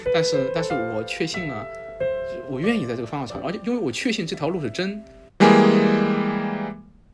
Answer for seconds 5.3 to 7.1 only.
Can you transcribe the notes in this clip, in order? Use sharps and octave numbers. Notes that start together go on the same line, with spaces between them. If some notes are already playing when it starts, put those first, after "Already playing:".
E3 G3 G#3 A#3 G#4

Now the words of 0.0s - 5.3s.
但是但是我确信了，我愿意在这个方向尝，而且因为我确信这条路是真，